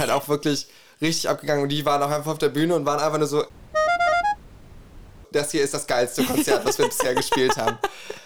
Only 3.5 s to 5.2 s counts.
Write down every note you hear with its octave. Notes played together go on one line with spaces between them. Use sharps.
D#5
F5
F5
D#5
F5
G#5